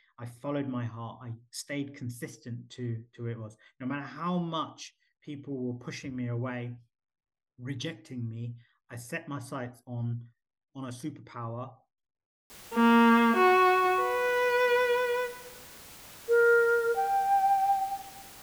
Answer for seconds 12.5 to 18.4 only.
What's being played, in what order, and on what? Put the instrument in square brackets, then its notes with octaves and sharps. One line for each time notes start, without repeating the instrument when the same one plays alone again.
[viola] A#3
F#4
B4
[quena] A#4
G5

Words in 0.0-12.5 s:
I followed my heart. I stayed consistent to to it was. No matter how much people were pushing me away, rejecting me, I set my sights on on a superpower